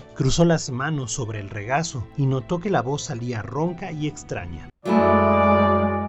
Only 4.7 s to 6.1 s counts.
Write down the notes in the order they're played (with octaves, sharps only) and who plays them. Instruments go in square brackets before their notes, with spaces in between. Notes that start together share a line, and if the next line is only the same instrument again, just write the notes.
[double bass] F#2 G#3 [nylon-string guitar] F#3 A3 E4 [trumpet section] D5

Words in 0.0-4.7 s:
Cruzó las manos sobre el regazo y notó que la voz salía ronca y extraña.